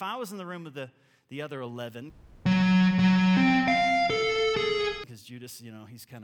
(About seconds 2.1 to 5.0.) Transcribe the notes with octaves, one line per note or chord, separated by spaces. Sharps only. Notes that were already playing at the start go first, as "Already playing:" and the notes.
F#3
F#3
C4
F5
A4
G#4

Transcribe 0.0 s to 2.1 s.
I was in the room with the, the other 11,